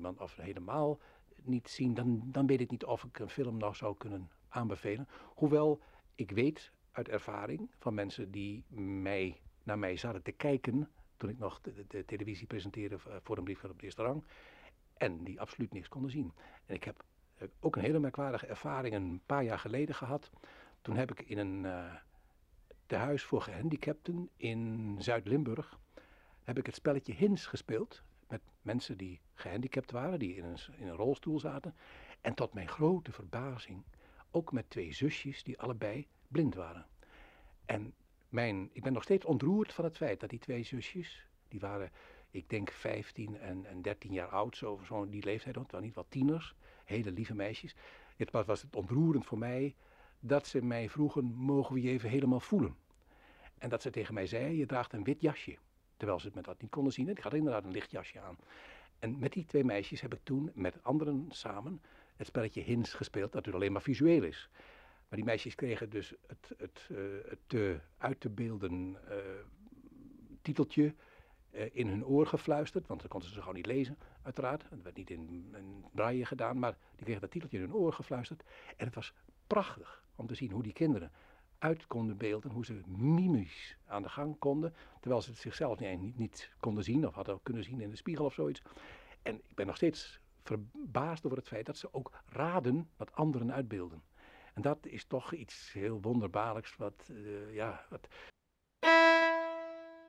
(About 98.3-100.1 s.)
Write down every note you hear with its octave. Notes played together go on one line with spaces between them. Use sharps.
E4